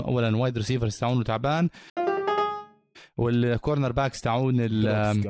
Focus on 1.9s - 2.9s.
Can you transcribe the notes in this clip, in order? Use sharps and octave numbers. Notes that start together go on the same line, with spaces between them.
F4
G4
G4
G#4
G#4